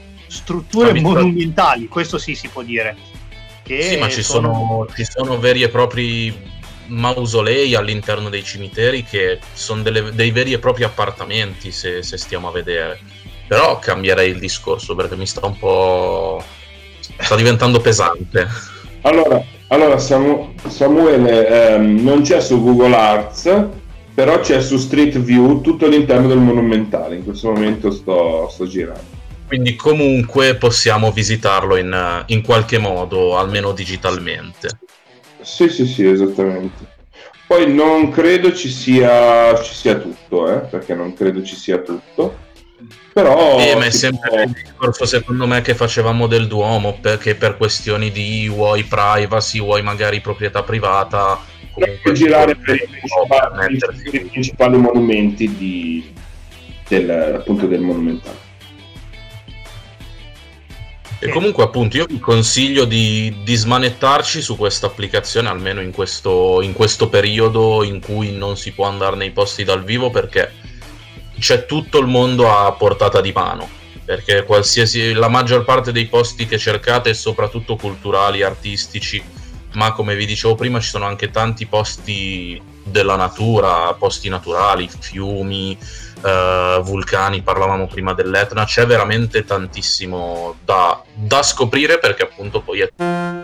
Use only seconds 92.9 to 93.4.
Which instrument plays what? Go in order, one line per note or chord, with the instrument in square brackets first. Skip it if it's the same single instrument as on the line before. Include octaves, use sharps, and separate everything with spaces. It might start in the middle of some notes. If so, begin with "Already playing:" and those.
[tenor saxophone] F3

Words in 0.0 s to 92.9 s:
strutture Amico. monumentali, questo sì si può dire. Che sì, ma ci sono... sono, ci sono veri e propri mausolei all'interno dei cimiteri che sono delle, dei veri e propri appartamenti se, se, stiamo a vedere. Però cambierei il discorso perché mi sta un po' sta diventando pesante. Allora, allora Samu- Samuele ehm, non c'è su Google Arts però c'è su Street View tutto l'interno del monumentale. In questo momento sto, sto girando. Quindi comunque possiamo visitarlo in, in qualche modo almeno digitalmente sì, sì, sì, esattamente. Poi non credo ci sia, ci sia tutto, eh, perché non credo ci sia tutto. Però... Eh, ma è sempre il discorso secondo me che facevamo del Duomo, perché per questioni di vuoi privacy, vuoi magari proprietà privata... Comunque girare per i principali, principali monumenti di, del, appunto del monumentale. E comunque appunto io vi consiglio di, di smanettarci su questa applicazione almeno in questo, in questo periodo in cui non si può andare nei posti dal vivo perché c'è tutto il mondo a portata di mano. Perché qualsiasi, la maggior parte dei posti che cercate, soprattutto culturali, artistici, ma come vi dicevo prima ci sono anche tanti posti della natura, posti naturali, fiumi, eh, vulcani, parlavamo prima dell'Etna, c'è veramente tantissimo da, da, scoprire perché appunto poi è